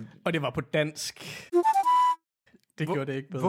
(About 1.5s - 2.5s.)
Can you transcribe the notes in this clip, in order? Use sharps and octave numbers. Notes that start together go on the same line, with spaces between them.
F4
A5
G5
B5